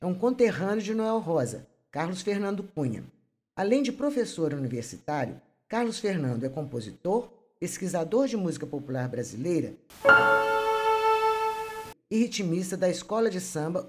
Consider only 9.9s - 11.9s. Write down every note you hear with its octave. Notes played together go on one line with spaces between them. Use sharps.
A4 C#5 F6